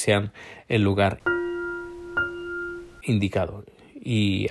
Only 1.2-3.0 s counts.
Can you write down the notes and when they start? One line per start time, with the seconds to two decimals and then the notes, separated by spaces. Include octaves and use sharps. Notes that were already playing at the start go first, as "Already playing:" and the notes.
1.26 F4 F6
2.17 F6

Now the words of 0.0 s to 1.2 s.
sean el lugar